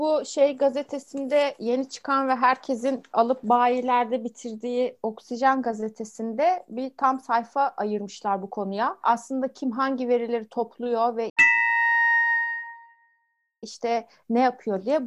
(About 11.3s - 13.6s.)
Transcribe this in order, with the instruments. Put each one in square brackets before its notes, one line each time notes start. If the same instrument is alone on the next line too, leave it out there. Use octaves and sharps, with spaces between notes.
[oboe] A#5 [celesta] B6 E7